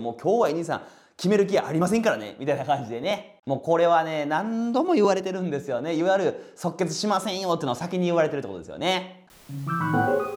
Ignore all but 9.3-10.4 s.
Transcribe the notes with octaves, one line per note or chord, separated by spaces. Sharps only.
C#3
E3 D6 E6 G6
A2 D#3 B5 C#6 F#6
A2 A3 B3 F#5 G5 F#6
G4 G#4 C5 C#5
D#6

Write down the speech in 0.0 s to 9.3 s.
もう今日は犬さん、決める気ありませんからね、みたいな感じでね。もうこれはね、何度も言われてるんですよね。いわゆる即決しませんよっていうのを先に言われてるってことですよね。